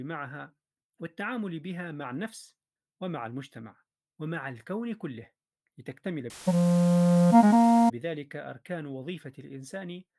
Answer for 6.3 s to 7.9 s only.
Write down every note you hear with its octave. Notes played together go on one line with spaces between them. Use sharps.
F#3
F3
A#3
G#3
A#3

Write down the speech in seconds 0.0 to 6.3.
معها والتعامل بها مع النفس ومع المجتمع ومع الكون كله لتكتمل